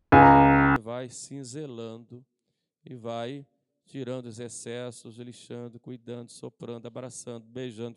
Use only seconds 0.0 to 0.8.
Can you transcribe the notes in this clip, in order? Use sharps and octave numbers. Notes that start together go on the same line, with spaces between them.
C#2 G#5
A#5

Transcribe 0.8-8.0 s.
vai cinzelando e vai tirando os excessos, lixando, cuidando, soprando, abraçando, beijando,